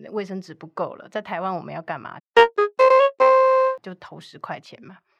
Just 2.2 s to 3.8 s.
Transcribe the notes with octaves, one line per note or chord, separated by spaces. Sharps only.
A#4
G#4
C5
C5
C#5
C5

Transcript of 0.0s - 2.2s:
卫生纸不够了，在台湾我们要干嘛？